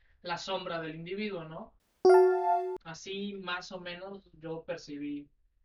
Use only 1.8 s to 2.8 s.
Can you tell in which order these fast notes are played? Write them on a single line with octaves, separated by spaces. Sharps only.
F#4 F5 A5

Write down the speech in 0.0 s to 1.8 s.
la sombra del individuo, ¿no?